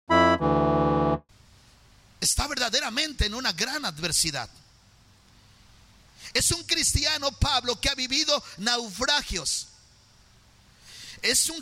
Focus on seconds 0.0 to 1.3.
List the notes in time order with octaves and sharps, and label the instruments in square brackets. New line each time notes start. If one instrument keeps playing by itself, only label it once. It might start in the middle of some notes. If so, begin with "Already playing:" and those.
[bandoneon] F2 E4 B5
D2 E3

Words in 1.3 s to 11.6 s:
Está verdaderamente en una gran adversidad. Es un cristiano, Pablo, que ha vivido naufragios. Es un